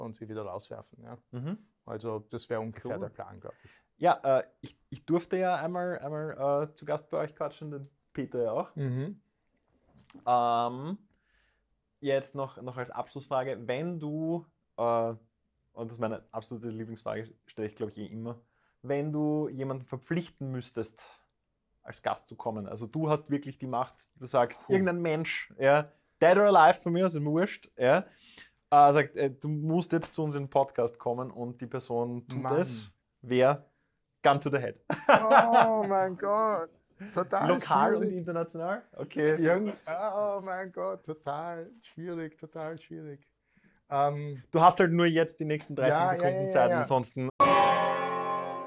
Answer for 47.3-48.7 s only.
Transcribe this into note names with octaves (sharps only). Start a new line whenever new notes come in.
F2 C3 C#4 C#6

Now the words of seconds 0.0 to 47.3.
und sie wieder rauswerfen. Mhm. Also das wäre ungefähr Cool. der Plan, glaube ich. Ja, äh, ich, ich durfte ja einmal, einmal äh, zu Gast bei euch quatschen, den Peter ja auch. Mhm. Ähm, jetzt noch, noch als Abschlussfrage, wenn du, äh, und das ist meine absolute Lieblingsfrage, stelle ich glaube ich eh immer, wenn du jemanden verpflichten müsstest, als Gast zu kommen? Also du hast wirklich die Macht, du sagst, Puh. irgendein Mensch, ja, dead or alive von mir, ist mir wurscht, ja, äh, sagt, äh, du musst jetzt zu uns in den Podcast kommen und die Person tut Mann. es. Wer? Gun to the head. Oh mein Gott. Total Lokal und schwierig. international? Okay. Irgend, oh mein Gott, total schwierig, total schwierig. Ähm, Du hast halt nur jetzt die nächsten 30 Ja, Sekunden ja, ja, Zeit, ansonsten,